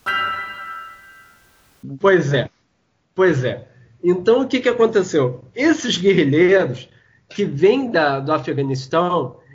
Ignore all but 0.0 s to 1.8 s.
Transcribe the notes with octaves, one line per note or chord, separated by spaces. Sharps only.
E6 F6 G6 B6 F7